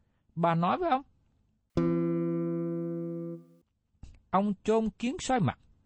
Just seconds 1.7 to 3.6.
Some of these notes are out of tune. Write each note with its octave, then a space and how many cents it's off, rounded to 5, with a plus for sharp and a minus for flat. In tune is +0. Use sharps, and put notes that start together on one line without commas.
E3 +40 C4 -5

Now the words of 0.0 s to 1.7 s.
Bà nói với ông,